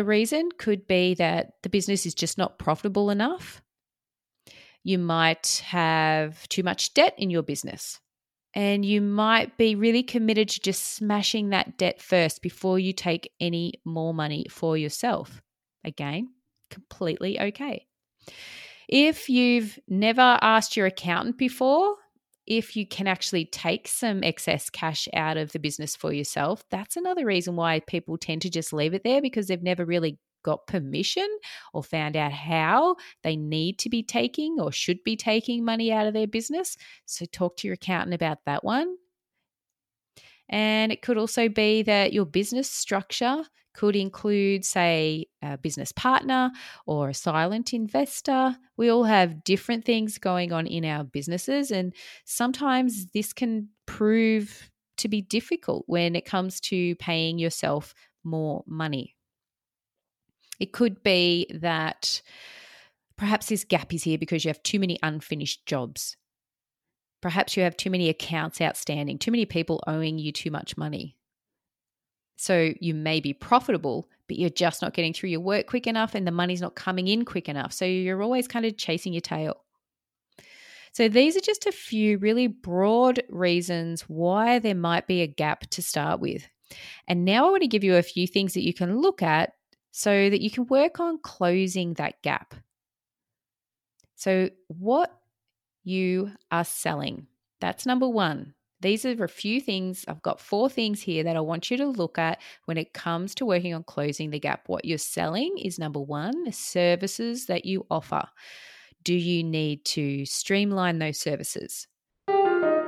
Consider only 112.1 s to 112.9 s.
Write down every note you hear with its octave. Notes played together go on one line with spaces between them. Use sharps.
G4
F4
D#4